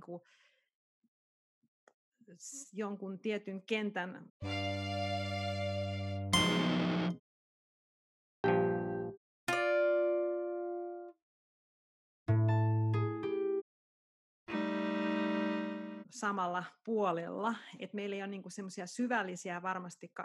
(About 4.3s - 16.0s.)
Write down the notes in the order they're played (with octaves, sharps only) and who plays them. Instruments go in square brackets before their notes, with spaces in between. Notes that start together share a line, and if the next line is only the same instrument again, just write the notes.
[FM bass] G2 [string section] D5 F5
[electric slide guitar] F3 F#3 D#4 [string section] G#3 B3 [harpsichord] C6
[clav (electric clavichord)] A#1 G2 F3 [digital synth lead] G4
[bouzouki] F4 D5
[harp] A2
A5
G#4
G4
[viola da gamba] G3 A3 D#4